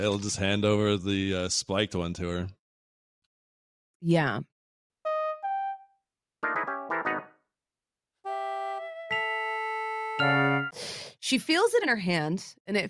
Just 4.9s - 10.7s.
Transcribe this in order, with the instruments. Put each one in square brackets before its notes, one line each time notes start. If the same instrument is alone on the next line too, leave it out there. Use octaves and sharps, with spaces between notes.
[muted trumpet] D#5
G5
[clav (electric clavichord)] A3 A#3 D4 D#4 F4 A#4
D#4 E4 G#4 B4 C#5 D#5
C#4 G4 E5
E3 G4 A4 A#4 C5
G#1 B2 B3 D#4 F#5 A#5
[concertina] G4 [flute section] E5
[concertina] A4 [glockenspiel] B6 F7
[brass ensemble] C#3 [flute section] D5 F5 F#5 [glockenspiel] F6 F7